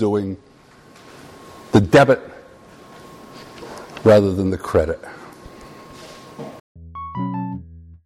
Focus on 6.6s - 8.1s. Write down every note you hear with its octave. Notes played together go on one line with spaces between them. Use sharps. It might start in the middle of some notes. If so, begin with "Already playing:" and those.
E2
C#6
B2 F#3 C#4 B5
A5
E2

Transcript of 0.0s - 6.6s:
doing, the debit rather than the credit.